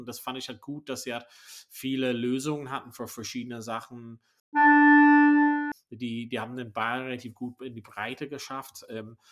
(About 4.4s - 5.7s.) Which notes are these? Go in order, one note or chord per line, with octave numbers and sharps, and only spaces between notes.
D4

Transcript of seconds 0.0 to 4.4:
Und das fand ich halt gut, dass sie halt viele Lösungen hatten für verschiedene Sachen,